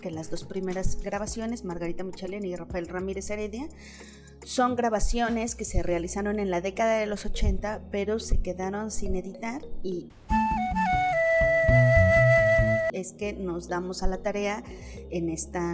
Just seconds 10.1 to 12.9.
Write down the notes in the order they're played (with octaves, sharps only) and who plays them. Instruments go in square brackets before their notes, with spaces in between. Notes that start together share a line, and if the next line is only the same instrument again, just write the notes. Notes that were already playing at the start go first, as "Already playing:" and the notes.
[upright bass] A3 [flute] A5
[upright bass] A3
[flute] F#5
[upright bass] F#3 [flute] A5
[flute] F#5
[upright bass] D3
[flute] E5
[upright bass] D3
B2
F#2
B2
A2
A2